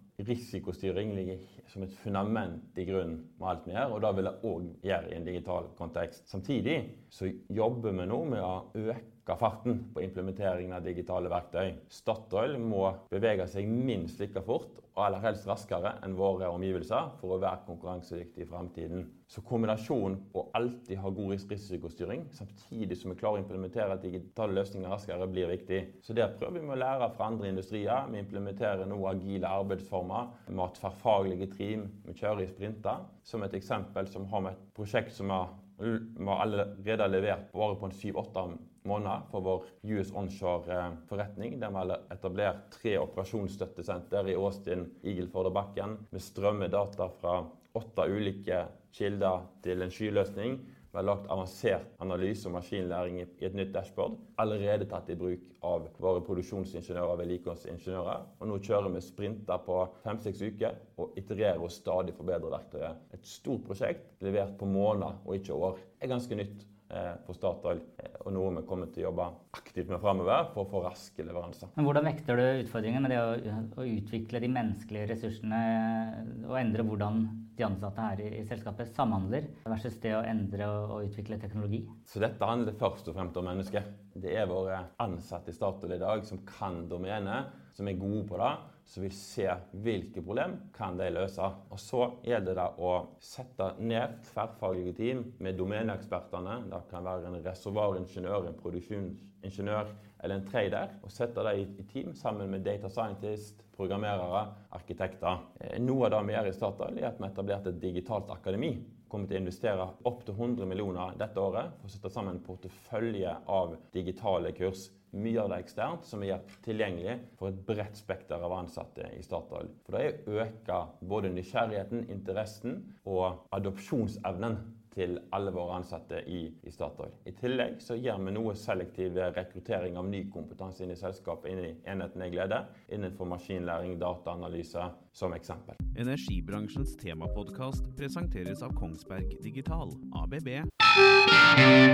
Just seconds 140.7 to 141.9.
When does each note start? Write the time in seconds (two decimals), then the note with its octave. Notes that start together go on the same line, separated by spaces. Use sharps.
140.80 G#5 A5 E6
140.96 G4
141.28 D4 A#4 F6
141.57 C3 D5